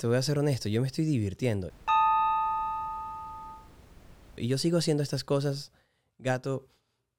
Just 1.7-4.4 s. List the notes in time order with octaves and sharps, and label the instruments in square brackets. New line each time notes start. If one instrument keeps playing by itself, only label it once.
[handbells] A5 D#6